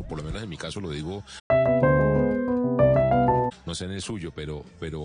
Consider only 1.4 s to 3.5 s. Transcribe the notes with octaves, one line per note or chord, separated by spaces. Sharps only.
C3 E5
B3 E5
D2 C5
G#3
B3
B3
B3
C3
C2 D5
C2 E5
B3 F5
B2 A5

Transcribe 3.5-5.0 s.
no sé en el suyo, pero, pero